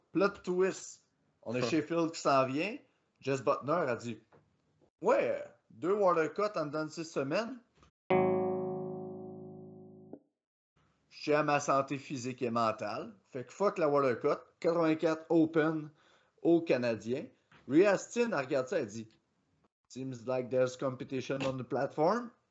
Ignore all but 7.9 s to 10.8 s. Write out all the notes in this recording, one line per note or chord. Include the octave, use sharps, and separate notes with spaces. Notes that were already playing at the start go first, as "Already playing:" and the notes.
G#1 F#3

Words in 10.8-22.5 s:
Je suis à ma santé physique et mentale. Fait que fuck la water cut. 84 Open au Canadien. Rhea Astin a regardé ça, elle dit Seems like there's competition on the platform.